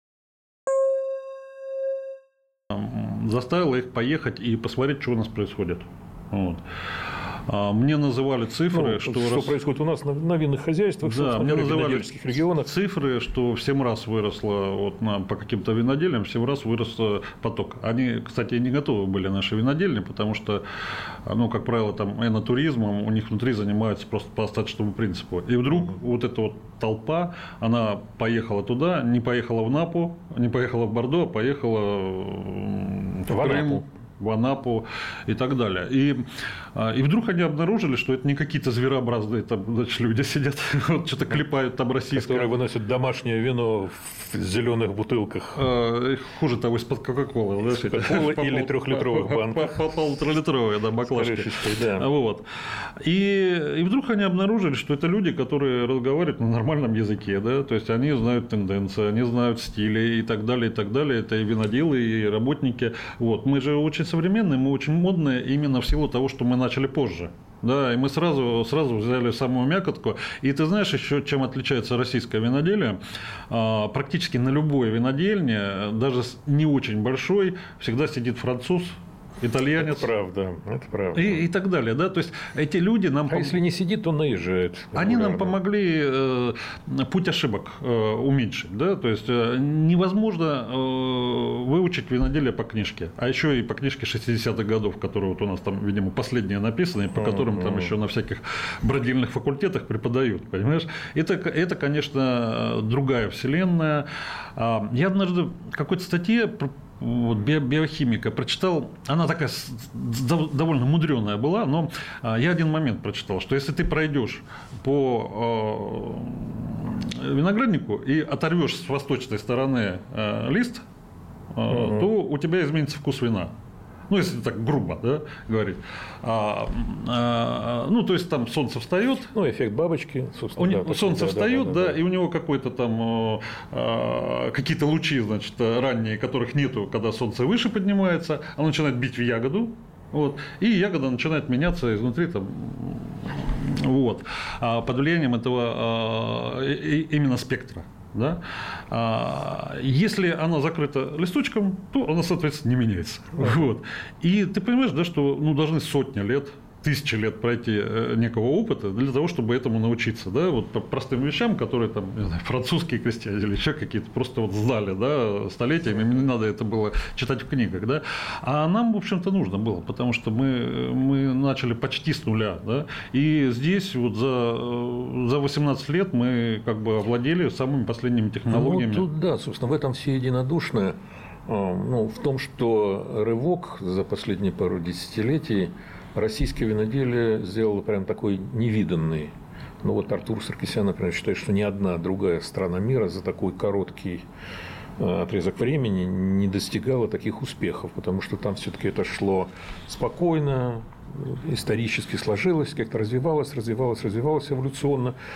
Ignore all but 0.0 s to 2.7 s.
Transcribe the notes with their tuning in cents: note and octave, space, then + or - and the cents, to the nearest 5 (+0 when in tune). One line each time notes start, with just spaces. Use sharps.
C5 +45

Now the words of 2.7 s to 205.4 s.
заставило их поехать и посмотреть, что у нас происходит. Вот. А, мне называли цифры, ну, что, что раз... происходит у нас на, на винных хозяйствах, да, мне называли регионах. цифры, что в 7 раз выросло вот на, по каким-то винодельям, в 7 раз вырос поток. Они, кстати, не готовы были наши винодельни, потому что, ну, как правило, там энотуризмом у них внутри занимаются просто по остаточному принципу. И вдруг mm-hmm. вот эта вот толпа, она поехала туда, не поехала в Напу, не поехала в Бордо, а поехала в, в Крым, в Анапу и так далее. И, а, и вдруг они обнаружили, что это не какие-то зверообразные там, значит, люди сидят, вот, что-то клепают там российское. Которые выносят домашнее вино в зеленых бутылках. А, хуже того, из-под Кока-Колы. Или трехлитровых банках. По полуторалитровые, да, баклажки. Да. Вот. И, и вдруг они обнаружили, что это люди, которые разговаривают на нормальном языке, да, то есть они знают тенденции, они знают стили и так далее, и так далее. Это и виноделы, и работники. Вот. Мы же очень современные, мы очень модные именно в силу того, что мы начали позже. Да, и мы сразу, сразу взяли самую мякотку. И ты знаешь еще, чем отличается российское виноделие? А, практически на любой винодельне, даже не очень большой, всегда сидит француз итальянец. Это правда, это правда. И, и так далее, да, то есть эти люди нам... А пом... если не сидит, то наезжает. Они нам помогли э, путь ошибок э, уменьшить, да, то есть э, невозможно э, выучить виноделие по книжке, а еще и по книжке 60-х годов, которые вот у нас там, видимо, последние написаны, по которым там еще на всяких бродильных факультетах преподают, понимаешь? Это, это конечно, другая вселенная. А, я однажды в какой-то статье вот, биохимика прочитал, она такая довольно мудреная была, но а, я один момент прочитал, что если ты пройдешь по а, винограднику и оторвешь с восточной стороны лист, угу. то у тебя изменится вкус вина ну, если так грубо да, говорить. А, а, ну, то есть там солнце встает. Ну, эффект бабочки, собственно. да, солнце да, встает, да, да, да, да, и у него какой-то там а, какие-то лучи, значит, ранние, которых нету, когда солнце выше поднимается, оно начинает бить в ягоду. Вот, и ягода начинает меняться изнутри там, вот, а под влиянием этого а, именно спектра. Да? А, если она закрыта листочком, то она, соответственно, не меняется. Вот. И ты понимаешь, да, что ну, должны сотни лет тысячи лет пройти э, некого опыта для того, чтобы этому научиться, да, вот по простым вещам, которые там, не знаю, французские крестьяне или еще какие-то просто вот знали, да, столетиями, им не надо это было читать в книгах, да, а нам, в общем-то, нужно было, потому что мы, мы начали почти с нуля, да, и здесь вот за, э, за 18 лет мы как бы овладели самыми последними технологиями. Ну, тут, да, собственно, в этом все единодушно, э, ну, в том, что рывок за последние пару десятилетий российское виноделие сделало прям такой невиданный. Ну вот Артур Саркисян, например, считает, что ни одна другая страна мира за такой короткий э, отрезок времени не достигала таких успехов, потому что там все-таки это шло спокойно, исторически сложилось, как-то развивалось, развивалось, развивалось эволюционно.